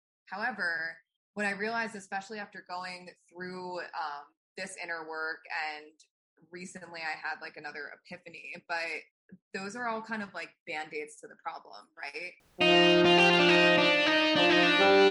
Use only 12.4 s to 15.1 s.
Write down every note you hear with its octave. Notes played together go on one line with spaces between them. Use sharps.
F3 D#4
F4
G4
F4
D4
D#4
D4
D#4
F3 D4
D#4
D4
G3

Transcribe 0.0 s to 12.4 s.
however what i realized especially after going through um, this inner work and recently I had like another epiphany, but those are all kind of like band-aids to the problem, right?